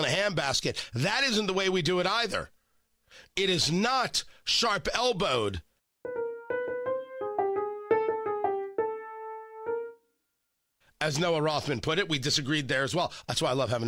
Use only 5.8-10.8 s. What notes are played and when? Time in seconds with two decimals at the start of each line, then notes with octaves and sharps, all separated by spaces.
6.05 B4
6.16 A#4
6.50 B4
6.68 B4
6.86 C5
7.21 G#4
7.38 G4
7.56 G#4
7.91 A4
8.08 A4
8.26 G#4
8.44 G4
8.78 A4
9.66 A#4